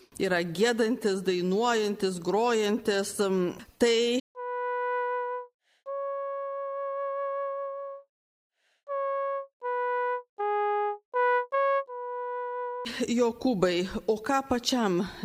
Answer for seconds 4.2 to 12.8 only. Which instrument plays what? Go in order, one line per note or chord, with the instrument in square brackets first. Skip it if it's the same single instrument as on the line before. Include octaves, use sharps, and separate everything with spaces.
[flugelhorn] B4
C#5
C#5
B4
G#4
B4
C#5
B4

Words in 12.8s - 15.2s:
Jokūbai, o ką pačiam,